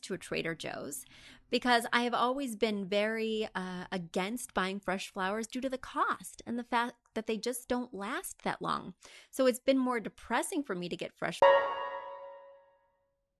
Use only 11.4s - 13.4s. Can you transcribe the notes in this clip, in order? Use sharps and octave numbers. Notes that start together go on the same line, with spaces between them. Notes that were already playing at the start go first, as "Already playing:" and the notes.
C#5 A#5 B5